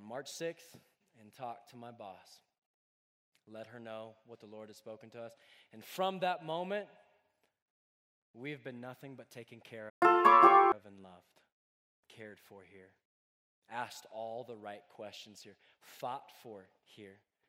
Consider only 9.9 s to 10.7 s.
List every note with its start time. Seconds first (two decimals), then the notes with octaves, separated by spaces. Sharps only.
10.02 F4 A4
10.25 C#5 B5 C#6 D6
10.42 F4 G4 C6 C#6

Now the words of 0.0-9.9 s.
March 6th and talked to my boss, let her know what the Lord has spoken to us. And from that moment, we have been nothing but taken care